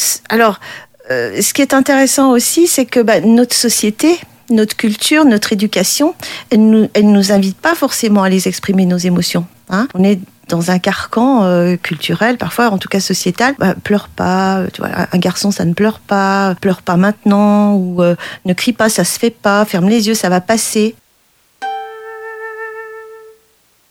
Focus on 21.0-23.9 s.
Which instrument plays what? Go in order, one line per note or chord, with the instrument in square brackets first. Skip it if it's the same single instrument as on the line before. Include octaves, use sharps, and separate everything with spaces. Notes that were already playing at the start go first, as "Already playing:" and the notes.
[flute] A4 [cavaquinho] G5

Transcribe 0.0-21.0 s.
Alors, euh, ce qui est intéressant aussi, c'est que bah, notre société, notre culture, notre éducation, elle nous, elle nous invite pas forcément à les exprimer nos émotions. Hein. On est dans un carcan euh, culturel, parfois en tout cas sociétal, bah, pleure pas, tu vois, un garçon ça ne pleure pas, pleure pas maintenant, ou euh, ne crie pas, ça se fait pas, ferme les yeux, ça va passer.